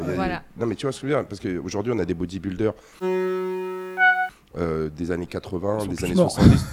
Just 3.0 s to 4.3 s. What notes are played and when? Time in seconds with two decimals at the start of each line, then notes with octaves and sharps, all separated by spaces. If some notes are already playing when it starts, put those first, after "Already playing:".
Already playing: F#3
3.99 F#5